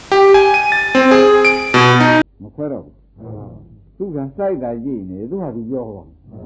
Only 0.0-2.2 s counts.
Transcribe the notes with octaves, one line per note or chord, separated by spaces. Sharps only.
G4
G#5
D#7
A6
C4
G#4
D7
B2
D#4